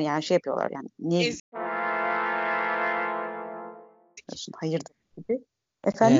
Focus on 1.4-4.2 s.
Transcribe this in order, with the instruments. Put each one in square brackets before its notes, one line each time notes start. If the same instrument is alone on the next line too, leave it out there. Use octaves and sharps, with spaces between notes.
[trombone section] E3 F3 A3 A#3 F4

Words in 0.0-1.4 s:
Yani şey yapıyorlar yani niye Ezik.